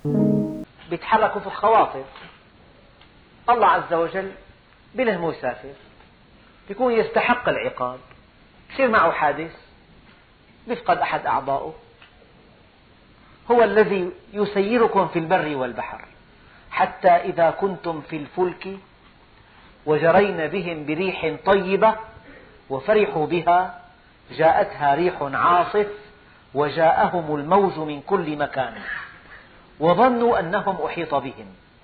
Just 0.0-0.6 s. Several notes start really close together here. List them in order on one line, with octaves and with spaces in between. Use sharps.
D3 B3 G#3 D#4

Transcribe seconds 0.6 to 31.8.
يتحرك في الخواطر. الله عز وجل بلهمه يسافر يكون يستحق العقاب. يصير معه حادث. يفقد أحد أعضائه هو الذي يسيركم في البر والبحر. حتى إذا كنتم في الفلك وجرين بهم بريح طيبة وفرحوا بها جاءتها ريح عاصف وجاءهم الموج من كل مكان. وظنوا أنهم أحيط بهم.